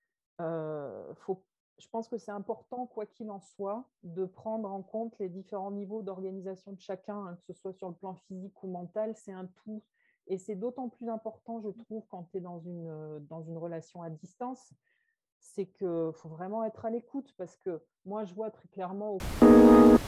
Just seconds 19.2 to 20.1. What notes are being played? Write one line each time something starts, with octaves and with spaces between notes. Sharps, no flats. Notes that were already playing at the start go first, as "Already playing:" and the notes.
A#3 B3 D#4 G#4